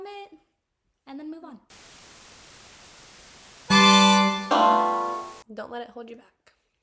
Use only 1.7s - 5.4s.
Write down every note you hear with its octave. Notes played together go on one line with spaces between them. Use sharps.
G3 B4 A5 C6 D6
G3 A3 B3 F4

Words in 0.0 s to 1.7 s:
it, and then move on.